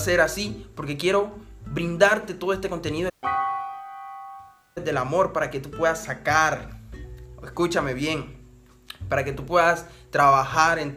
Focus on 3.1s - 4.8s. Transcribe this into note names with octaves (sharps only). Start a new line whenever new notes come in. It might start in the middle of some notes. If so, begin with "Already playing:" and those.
F#5 G5 C#6 D#6 F#6 B6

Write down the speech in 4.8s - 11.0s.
desde el amor para que tú puedas sacar, escúchame bien, para que tú puedas trabajar en